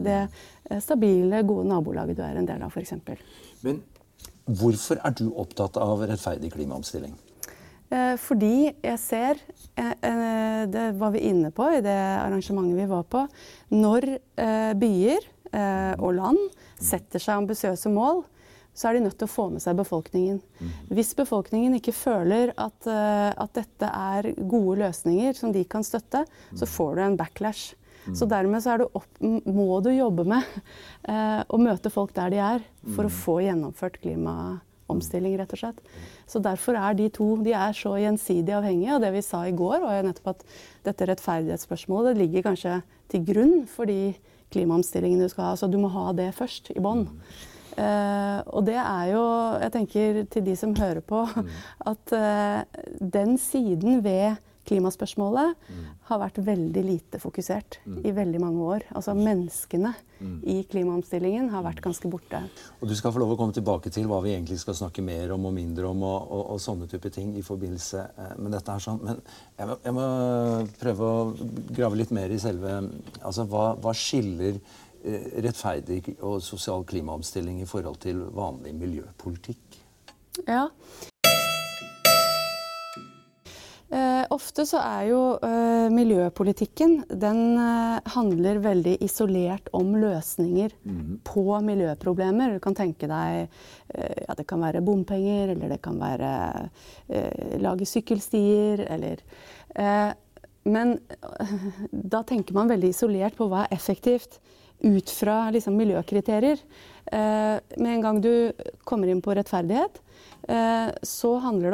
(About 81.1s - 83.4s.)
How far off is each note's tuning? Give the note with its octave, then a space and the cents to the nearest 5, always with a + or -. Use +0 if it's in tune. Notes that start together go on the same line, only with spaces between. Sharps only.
E5 +10
E5 +0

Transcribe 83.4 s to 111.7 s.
Eh, ofte så er jo eh, miljøpolitikken Den eh, handler veldig isolert om løsninger mm. på miljøproblemer. Du kan tenke deg eh, ja, det kan være bompenger, eller det kan være eh, lage sykkelstier, eller eh, Men da tenker man veldig isolert på hva er effektivt ut fra liksom, miljøkriterier. med en gang du kommer inn på rettferdighet, så handler